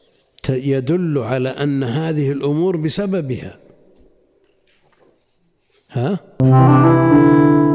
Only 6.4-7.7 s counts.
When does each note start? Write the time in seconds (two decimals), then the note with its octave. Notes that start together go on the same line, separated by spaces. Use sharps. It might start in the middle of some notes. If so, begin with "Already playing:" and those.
Already playing: C3
6.50 C4
6.58 E3
6.67 D4
6.84 E3 E4
7.11 D3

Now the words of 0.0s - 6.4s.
يدل على أن هذه الأمور بسببها. ها؟